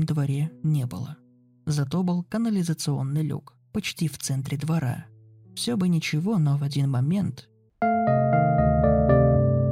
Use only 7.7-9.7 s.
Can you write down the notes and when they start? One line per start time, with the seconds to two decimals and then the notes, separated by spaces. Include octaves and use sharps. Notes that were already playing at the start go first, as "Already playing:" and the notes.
7.82 A3 F5
8.07 C3 D#5
8.33 D#3 F5
8.58 D2 D#5
8.84 A3 D5
9.09 C3 D5
9.34 G2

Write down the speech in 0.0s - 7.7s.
дворе не было. Зато был канализационный люк, почти в центре двора. Все бы ничего, но в один момент,